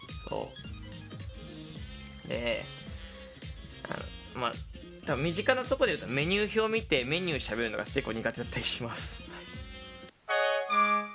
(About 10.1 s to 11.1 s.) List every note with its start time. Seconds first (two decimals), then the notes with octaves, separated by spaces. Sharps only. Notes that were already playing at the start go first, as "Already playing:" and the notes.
10.28 G#4 C#5 D#5 F#5 C#6
10.70 G#3 D6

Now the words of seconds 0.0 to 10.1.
そう。であのまあ多分身近なとこで言うとメニュー表見てメニュー喋るのが結構苦手だったりします。